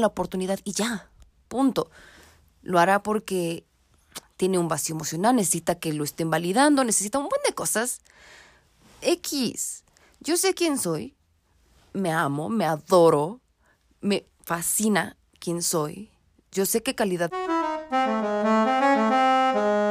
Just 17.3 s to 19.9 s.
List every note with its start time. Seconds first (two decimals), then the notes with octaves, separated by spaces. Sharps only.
17.32 F#4
17.48 E4
17.62 D#4
17.92 C4
18.06 A3
18.21 G#3
18.43 A3
18.66 C4
18.80 C#4
18.95 A3
19.10 C4
19.55 G#3